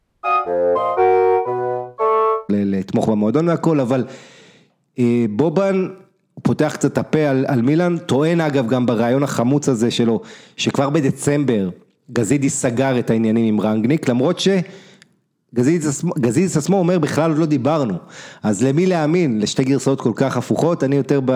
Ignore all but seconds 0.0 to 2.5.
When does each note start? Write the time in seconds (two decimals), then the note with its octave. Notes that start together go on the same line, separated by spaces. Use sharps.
0.23 F4 F#4 D5 F5 G#5 D#6
0.45 F2
0.75 A#2 F3 F4 D#5 C6
0.97 F#4 A#4
1.45 B2 B4
1.99 A4 D5 E5 C#6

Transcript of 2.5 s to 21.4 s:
לתמוך במועדון והכל, אבל אה, בובן, הוא פותח קצת הפה על, על מילאן, טוען אגב גם ברעיון החמוץ הזה שלו, שכבר בדצמבר גזידי סגר את העניינים עם רנגניק, למרות ש... גזידיס עצמו- אומר בכלל עוד לא דיברנו, אז למי להאמין, לשתי גרסאות כל כך הפוכות, אני יותר